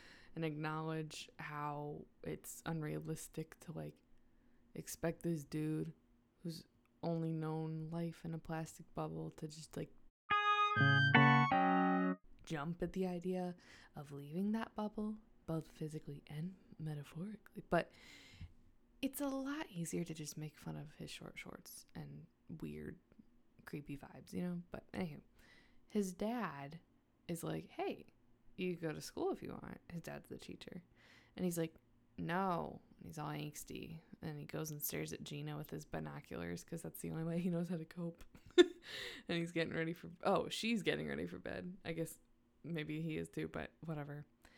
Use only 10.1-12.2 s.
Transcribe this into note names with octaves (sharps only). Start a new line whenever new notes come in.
G#4 D#6
A2 C#3 G6
C#3 A#3 F#5 A5 B5 C#6
F#3 C#4 D#5 G5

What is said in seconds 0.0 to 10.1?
and acknowledge how it's unrealistic to like expect this dude who's only known life in a plastic bubble to just like